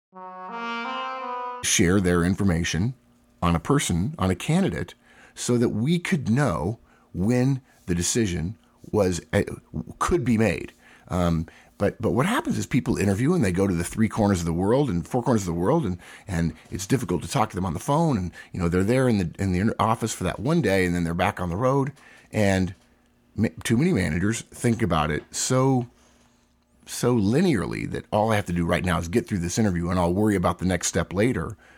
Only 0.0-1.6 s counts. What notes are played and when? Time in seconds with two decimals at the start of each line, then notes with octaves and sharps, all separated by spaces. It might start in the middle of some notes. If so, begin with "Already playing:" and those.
0.14 F#3
0.49 A#3
0.85 C4
1.21 B3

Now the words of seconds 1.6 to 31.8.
share their information on a person, on a candidate, so that we could know when the decision was uh, could be made. Um, but but what happens is people interview and they go to the three corners of the world and four corners of the world and and it's difficult to talk to them on the phone and you know they're there in the in the office for that one day and then they're back on the road and too many managers think about it so so linearly that all I have to do right now is get through this interview and I'll worry about the next step later.